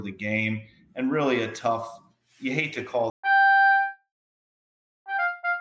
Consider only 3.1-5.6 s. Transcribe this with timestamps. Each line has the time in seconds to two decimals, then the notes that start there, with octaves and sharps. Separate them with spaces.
3.25 G5
5.08 G5
5.19 F5
5.44 F5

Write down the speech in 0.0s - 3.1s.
of the game, and really a tough you hate to call